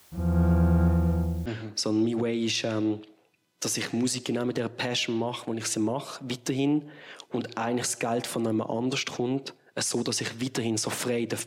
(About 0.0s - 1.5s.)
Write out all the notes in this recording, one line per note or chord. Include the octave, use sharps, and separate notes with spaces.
E2 F3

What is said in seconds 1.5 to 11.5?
Sondern mein Way ist, ähm, dass ich Musik genau mit der Passion mache, wo ich sie mache, weiterhin. Und eigentlich das Geld von jemand anders kommt, so dass ich weiterhin so frei darf